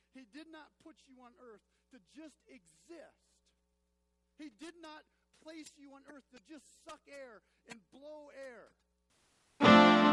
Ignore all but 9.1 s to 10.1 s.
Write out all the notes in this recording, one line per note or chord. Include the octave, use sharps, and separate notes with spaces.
F3 A3 C4 D4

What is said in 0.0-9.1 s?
He did not put you on earth to just exist. He did not place you on earth to just suck air and blow air